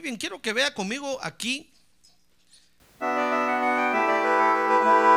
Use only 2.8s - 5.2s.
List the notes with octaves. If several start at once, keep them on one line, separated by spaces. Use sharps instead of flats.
B3 D4 F#4 E5
D5
E5
F#5
F#5
G5
A3 E4 G4 E5
D5
B4
A4
B4
B4
A3 E4 G4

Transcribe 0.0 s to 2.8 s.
bien, quiero que vea conmigo aquí